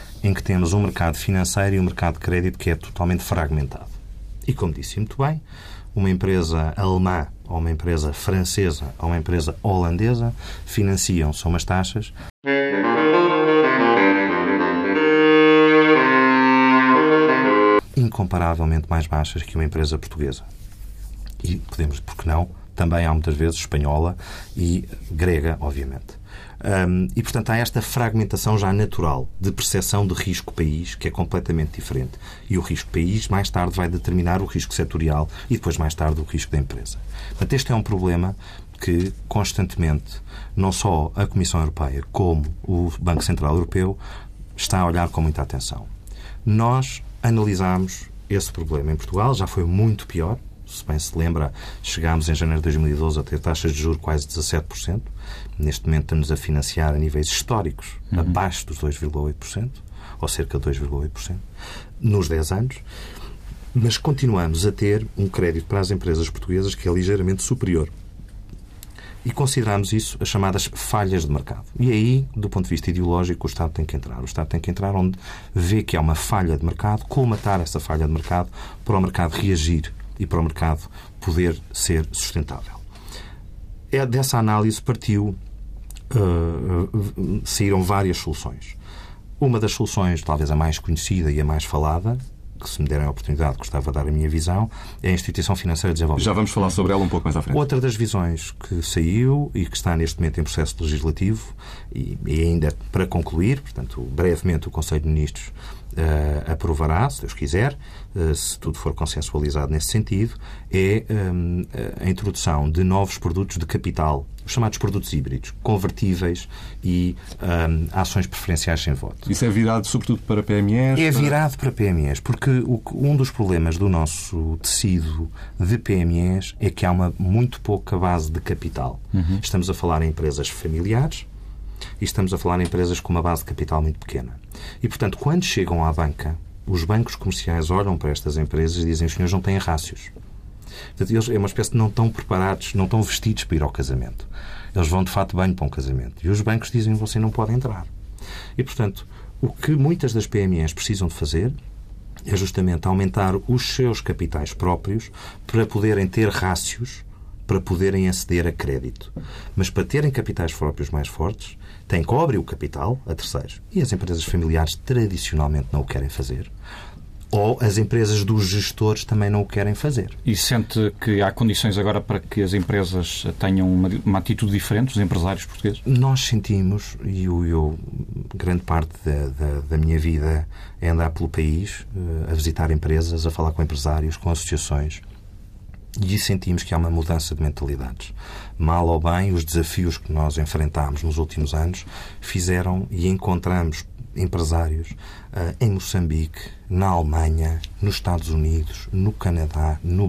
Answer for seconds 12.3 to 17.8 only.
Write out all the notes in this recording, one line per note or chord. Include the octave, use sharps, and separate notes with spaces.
C#3
G2
A#2
D#3
F3
D#3
D#3
C3
A#2
G2
G2
F2
G2
F2
G2
D#3
C3
D#3
D#3
C3
G#2